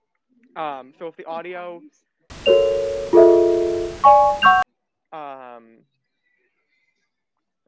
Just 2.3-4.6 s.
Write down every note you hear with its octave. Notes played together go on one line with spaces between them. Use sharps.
F#4 A4 A#4 C#5 F7
F4 G#4 A4 D#5 E5
D5 G#5 C#6
F#5 C#6 E6 G6 F7